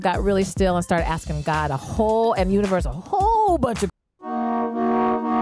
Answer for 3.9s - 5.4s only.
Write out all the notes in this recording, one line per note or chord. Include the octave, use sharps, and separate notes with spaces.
A#3 D#4 F#4
A#3 D#4 F#4
A#3 D#4 F#4